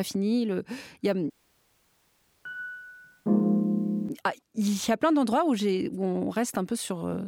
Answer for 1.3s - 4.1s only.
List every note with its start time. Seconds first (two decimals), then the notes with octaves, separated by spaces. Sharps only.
2.45 F#6
3.26 F3 G#3 A#3 D#4 F4 C5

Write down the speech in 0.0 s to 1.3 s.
fini. il y a,